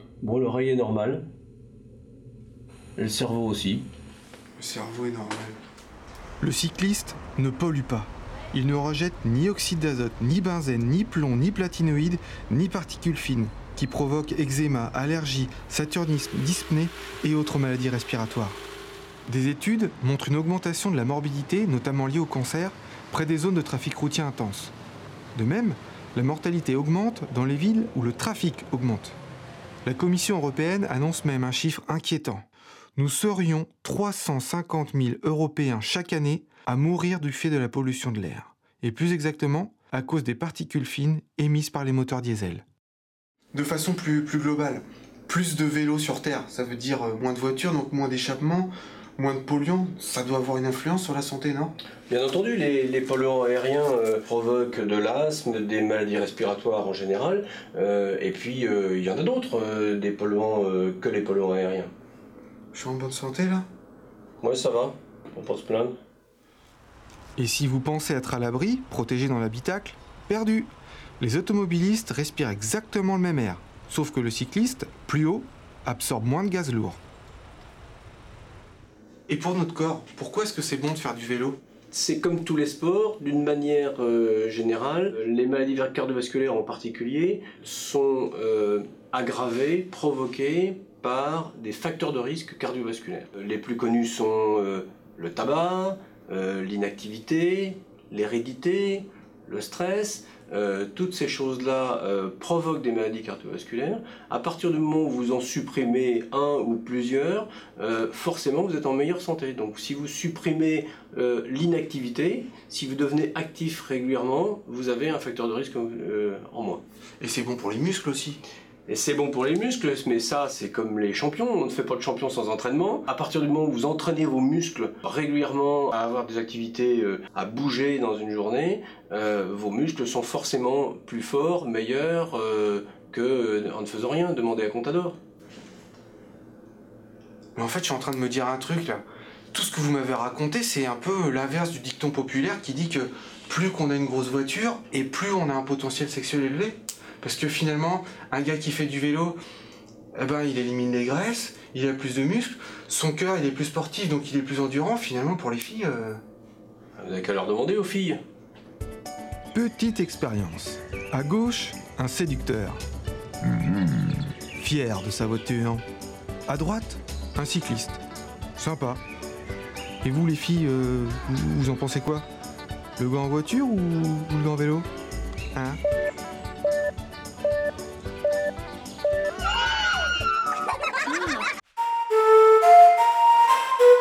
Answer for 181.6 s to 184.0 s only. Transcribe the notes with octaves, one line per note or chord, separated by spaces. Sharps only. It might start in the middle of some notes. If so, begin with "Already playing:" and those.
A#5
A4
F5
A#5
C6
B4